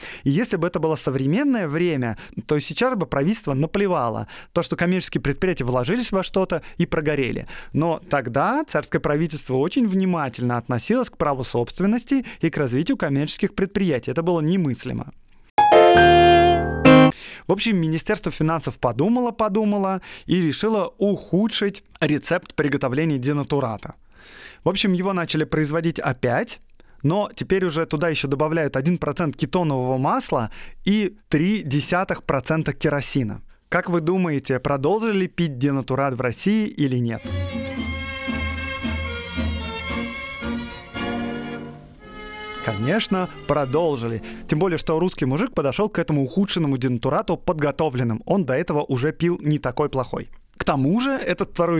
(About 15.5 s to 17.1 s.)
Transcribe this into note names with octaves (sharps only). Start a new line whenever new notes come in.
G#5
F4 A4 C5 D#5
D#1 G6
D#3 C4 E7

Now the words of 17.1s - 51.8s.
В общем, Министерство финансов подумало-подумало и решило ухудшить рецепт приготовления денатурата. В общем, его начали производить опять, но теперь уже туда еще добавляют 1% кетонового масла и 0,3% керосина. Как вы думаете, продолжили пить денатурат в России или нет? Конечно, продолжили. Тем более, что русский мужик подошел к этому ухудшенному денатурату подготовленным. Он до этого уже пил не такой плохой. К тому же этот второй